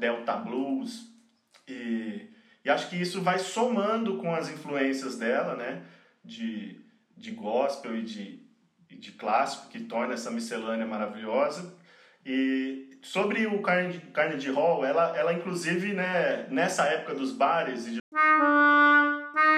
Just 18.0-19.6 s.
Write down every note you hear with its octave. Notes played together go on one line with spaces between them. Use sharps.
D#4
D4
D#4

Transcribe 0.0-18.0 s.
delta blues. E, e acho que isso vai somando com as influências dela, né? De, de gospel e de, e de clássico, que torna essa miscelânea maravilhosa. E sobre o Carnegie Hall, ela, ela inclusive, né, nessa época dos bares de